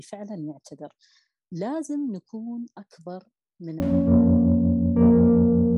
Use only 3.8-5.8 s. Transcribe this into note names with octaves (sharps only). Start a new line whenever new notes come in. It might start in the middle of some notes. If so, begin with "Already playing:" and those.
Already playing: F2 F3 A#3 C#4 C#5
F2 F3 A#3
F2 F3 A#3 A#4